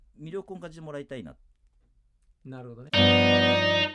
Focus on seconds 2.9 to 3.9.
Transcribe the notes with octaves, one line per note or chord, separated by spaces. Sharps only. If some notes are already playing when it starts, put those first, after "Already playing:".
G2 F3 B3 D#4 D5